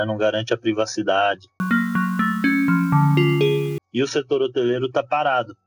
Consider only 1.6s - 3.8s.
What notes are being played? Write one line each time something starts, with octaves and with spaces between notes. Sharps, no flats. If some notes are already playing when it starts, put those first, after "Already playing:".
Already playing: F#3
A#3
F#3
A3
C#4
F3
D3
F4
G#4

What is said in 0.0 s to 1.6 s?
não garante a privacidade.